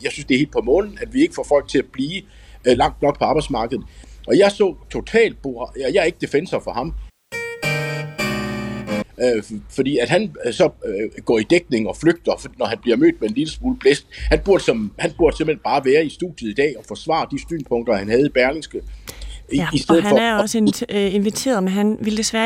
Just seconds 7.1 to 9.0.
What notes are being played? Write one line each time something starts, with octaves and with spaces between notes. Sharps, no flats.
A#4
D3 B3 D#4 A#4 G5
C#2 B2 D#4 F#4 D5 D6
F2 G#2 A#3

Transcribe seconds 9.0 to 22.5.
øh, fordi at han så går i dækning og flygter, når han bliver mødt med en lille smule blæst. Han burde, som, han burde simpelthen bare være i studiet i dag og forsvare de synspunkter, han havde i Berlingske. I, ja, i stedet og han for, er også øh, inviteret, men han vil desværre